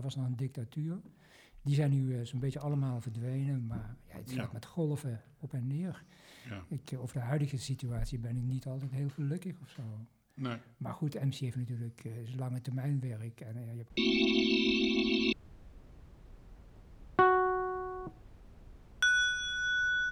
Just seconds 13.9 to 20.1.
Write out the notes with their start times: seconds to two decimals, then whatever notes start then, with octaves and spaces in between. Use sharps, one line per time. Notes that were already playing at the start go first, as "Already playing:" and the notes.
13.97 A3 A#3 C4 E4 F#4
17.19 F#4
19.02 F#6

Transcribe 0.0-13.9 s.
was nog een dictatuur. Die zijn nu eh, zo'n beetje allemaal verdwenen, maar ja, het gaat Ja. met golven op en neer. Ja, Ik, eh, over de huidige situatie ben ik niet altijd heel gelukkig of zo. nee. Maar goed, MC heeft natuurlijk is lange termijn werk. En je hebt